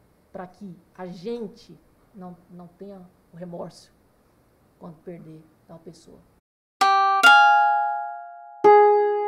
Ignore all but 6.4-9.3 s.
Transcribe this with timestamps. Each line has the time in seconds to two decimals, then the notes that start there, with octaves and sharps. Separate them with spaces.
6.81 G4
7.23 F5 G#5
8.64 G#4